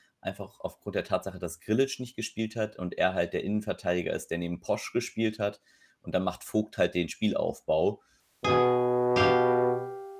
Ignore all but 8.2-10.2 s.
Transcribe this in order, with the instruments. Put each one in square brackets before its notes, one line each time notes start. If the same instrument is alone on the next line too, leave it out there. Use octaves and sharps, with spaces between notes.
[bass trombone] B2 [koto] G#4
[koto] G4 F5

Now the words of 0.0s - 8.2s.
Einfach aufgrund der Tatsache, dass Grillitsch nicht gespielt hat und er halt der Innenverteidiger ist, der neben Posch gespielt hat. Und dann macht Vogt halt den Spielaufbau.